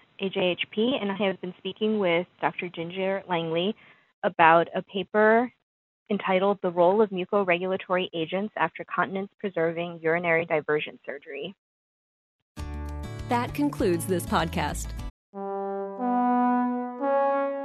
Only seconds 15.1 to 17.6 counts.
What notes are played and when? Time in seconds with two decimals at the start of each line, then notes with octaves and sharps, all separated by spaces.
15.35 G3
16.00 B3
17.00 C#4